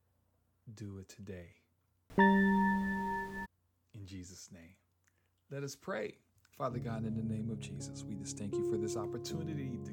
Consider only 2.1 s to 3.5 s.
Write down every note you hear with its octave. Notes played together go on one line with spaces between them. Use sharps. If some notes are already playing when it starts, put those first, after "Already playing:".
G3 A#5 A6